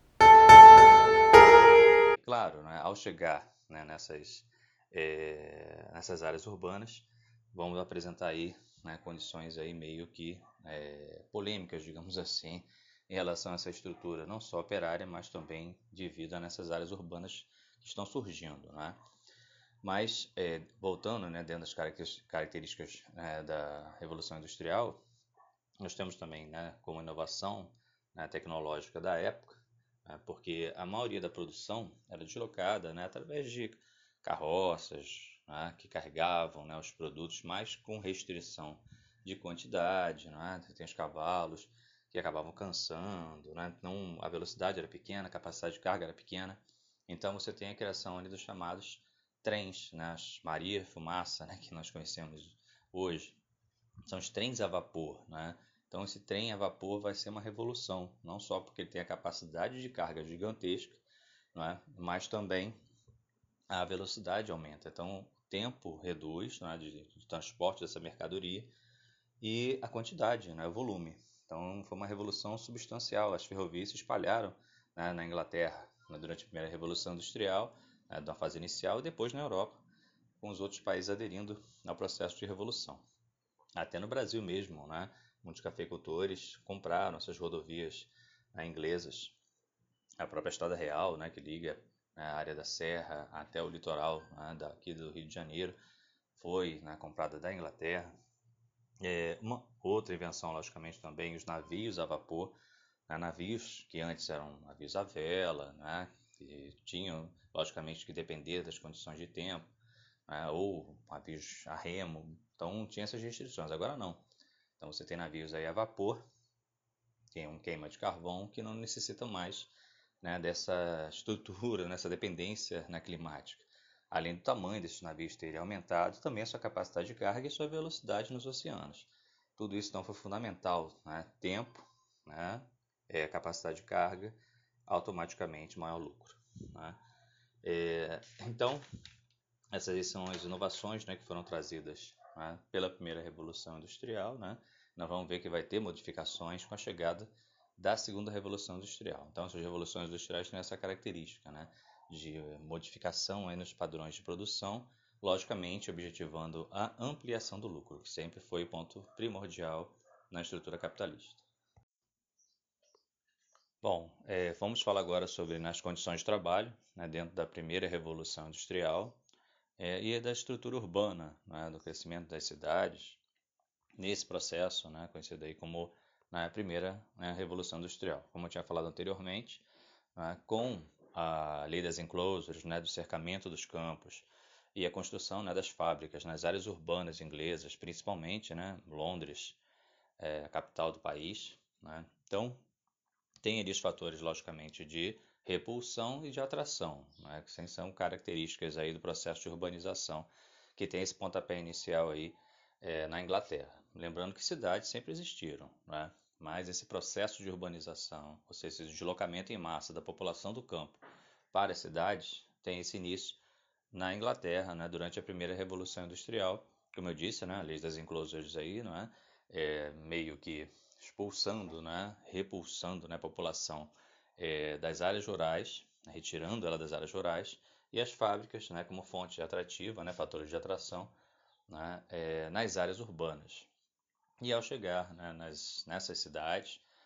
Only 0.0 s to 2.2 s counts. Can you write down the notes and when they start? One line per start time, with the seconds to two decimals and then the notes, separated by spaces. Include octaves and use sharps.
0.21 A4
0.49 A4
0.78 A4
1.33 G#4 A#4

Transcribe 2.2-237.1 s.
Claro, né, ao chegar né, nessas, é, nessas áreas urbanas, vamos apresentar aí né, condições aí meio que é, polêmicas, digamos assim, em relação a essa estrutura, não só operária, mas também de vida nessas áreas urbanas que estão surgindo. Né? Mas, é, voltando né, dentro das características né, da Revolução Industrial, nós temos também né, como inovação né, tecnológica da época né, porque a maioria da produção era deslocada né, através de carroças né, que carregavam né, os produtos, mas com restrição de quantidade. Né, tem os cavalos que acabavam cansando, né, não, a velocidade era pequena, a capacidade de carga era pequena. Então você tem a criação ali dos chamados trens, né, as Maria Fumaça, né, que nós conhecemos hoje. São os trens a vapor, né, então esse trem a vapor vai ser uma revolução, não só porque ele tem a capacidade de carga gigantesca, é? mas também a velocidade aumenta. Então o tempo reduz é? de, de, transporte dessa mercadoria e a quantidade, é? o volume. Então foi uma revolução substancial. As ferrovias se espalharam né, na Inglaterra né, durante a primeira revolução industrial, né, da fase inicial, e depois na Europa, com os outros países aderindo ao processo de revolução. Até no Brasil mesmo, né? muitos cafeicultores compraram essas rodovias né, inglesas. A própria Estrada Real, né, que liga né, a área da Serra até o litoral né, daqui do Rio de Janeiro, foi né, comprada da Inglaterra. É, uma outra invenção, logicamente, também, os navios a vapor, né, navios que antes eram navios à vela, né, que tinham, logicamente, que depender das condições de tempo, né, ou navios a remo, então tinha essas restrições. Agora não. Então você tem navios aí a vapor, tem um queima de carvão que não necessita mais né, dessa estrutura, nessa dependência na climática. Além do tamanho desses navios terem aumentado, também a sua capacidade de carga e sua velocidade nos oceanos. Tudo isso então foi fundamental. Né? Tempo, né? é, capacidade de carga, automaticamente maior lucro. Né? É, então, essas são as inovações né, que foram trazidas né, pela primeira revolução industrial. Né? Nós vamos ver que vai ter modificações com a chegada da segunda revolução industrial. Então, essas revoluções industriais têm essa característica, né? De modificação aí nos padrões de produção, logicamente objetivando a ampliação do lucro, que sempre foi o ponto primordial na estrutura capitalista. Bom, é, vamos falar agora sobre nas condições de trabalho, né, dentro da primeira revolução industrial é, e da estrutura urbana, né, do crescimento das cidades, nesse processo, né, conhecido aí como na né, primeira né, revolução industrial. Como eu tinha falado anteriormente, né, com a lei das enclosures, né, do cercamento dos campos e a construção né, das fábricas nas áreas urbanas inglesas, principalmente né, Londres, é, a capital do país. Né? Então, tem ali os fatores, logicamente, de repulsão e de atração, né, que são características aí do processo de urbanização, que tem esse pontapé inicial aí é, na Inglaterra. Lembrando que cidades sempre existiram, né? Mas esse processo de urbanização, ou seja, esse deslocamento em massa da população do campo para as cidades, tem esse início na Inglaterra, né, durante a primeira Revolução Industrial, como eu disse, né, a lei das enclosures aí, não é? é meio que expulsando, né, repulsando né, a população é, das áreas rurais, retirando ela das áreas rurais, e as fábricas né, como fonte atrativa, né, fatores de atração né, é, nas áreas urbanas. E ao chegar né, nas, nessas cidades,